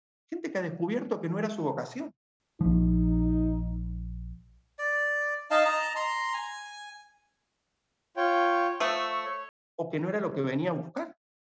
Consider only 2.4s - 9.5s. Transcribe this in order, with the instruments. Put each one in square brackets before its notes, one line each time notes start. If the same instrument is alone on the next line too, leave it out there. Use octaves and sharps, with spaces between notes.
[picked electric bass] A#1 F3 [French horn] D#4
[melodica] D5
D#4 D#5 F5 A5
D#5 A5 A#5
A#5 C6
G#5
[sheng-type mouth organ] F4 C#5 G5
[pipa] F3 A3 [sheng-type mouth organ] C#6 E6
[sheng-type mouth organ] C#5